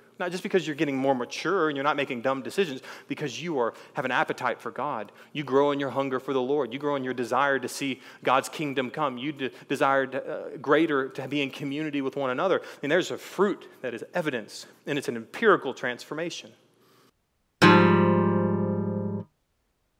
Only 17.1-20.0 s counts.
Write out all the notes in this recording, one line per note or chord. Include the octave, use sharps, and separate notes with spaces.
G#2 F3 G3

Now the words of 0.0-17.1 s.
not just because you're getting more mature and you're not making dumb decisions, because you are, have an appetite for God. You grow in your hunger for the Lord. You grow in your desire to see God's kingdom come. You de- desire to, uh, greater to be in community with one another. And there's a fruit that is evidence, and it's an empirical transformation.